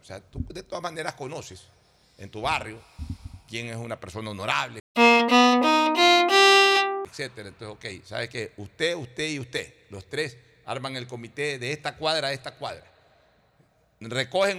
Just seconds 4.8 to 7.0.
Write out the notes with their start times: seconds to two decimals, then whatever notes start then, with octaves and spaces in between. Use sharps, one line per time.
4.97 A#3
5.30 B3
5.63 D#4
5.96 F4
6.30 G4